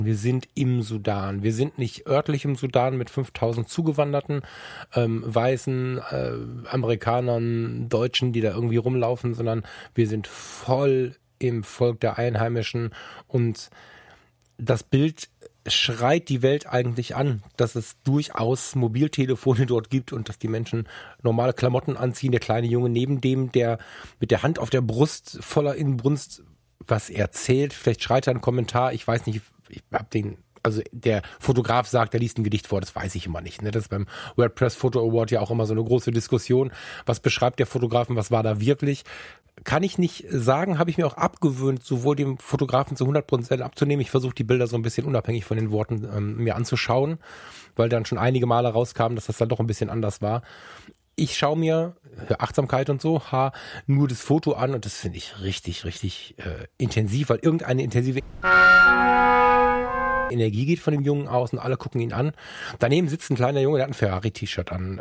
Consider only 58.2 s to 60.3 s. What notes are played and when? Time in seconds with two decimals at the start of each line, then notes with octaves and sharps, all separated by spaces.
58.44 F#3 F6
58.87 B3 G#5
59.86 C5